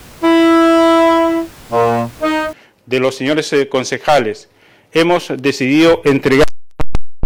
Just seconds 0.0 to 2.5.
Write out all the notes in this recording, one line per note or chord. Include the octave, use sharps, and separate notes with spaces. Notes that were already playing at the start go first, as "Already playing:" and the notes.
E4
A#2
D#4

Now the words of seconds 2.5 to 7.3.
de los señores eh, concejales, hemos decidido entregar